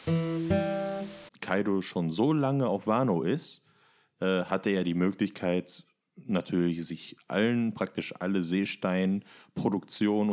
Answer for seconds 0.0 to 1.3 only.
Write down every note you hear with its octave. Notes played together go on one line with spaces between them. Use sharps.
E3
G3